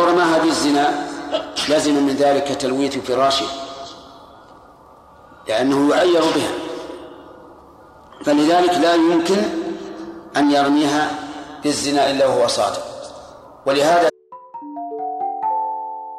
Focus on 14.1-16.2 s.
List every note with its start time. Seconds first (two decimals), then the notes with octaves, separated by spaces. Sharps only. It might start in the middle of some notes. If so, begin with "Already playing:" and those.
Already playing: F#4 A4
14.32 C5 B5
14.54 A#5
14.62 D4
14.76 F5
14.91 A4
14.99 F#5
15.20 F#4 G5
15.43 A5
15.50 C5